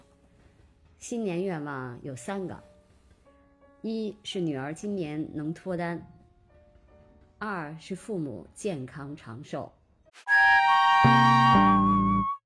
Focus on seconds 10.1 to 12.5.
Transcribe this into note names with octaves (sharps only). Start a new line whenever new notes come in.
G5 A#5 G#6
C#6
C3 A#3
A1 G3 D4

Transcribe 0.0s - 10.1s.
新年愿望有三个：一是女儿今年能脱单，二是父母健康长寿，